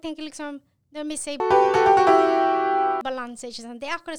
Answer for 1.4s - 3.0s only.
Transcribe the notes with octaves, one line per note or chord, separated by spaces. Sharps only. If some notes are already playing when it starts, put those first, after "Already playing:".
Already playing: F#4 A4
G4 B4
F#4 A4
G4
F#4
E4 G4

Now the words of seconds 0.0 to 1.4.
tenker liksom, Når vi sier